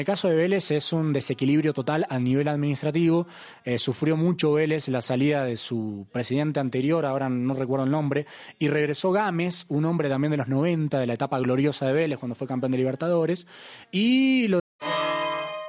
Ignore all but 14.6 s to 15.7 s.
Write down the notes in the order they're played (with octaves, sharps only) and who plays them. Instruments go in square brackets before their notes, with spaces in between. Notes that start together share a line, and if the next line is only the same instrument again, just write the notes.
[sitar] D3 E3 [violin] D#5 [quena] B5 [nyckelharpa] C6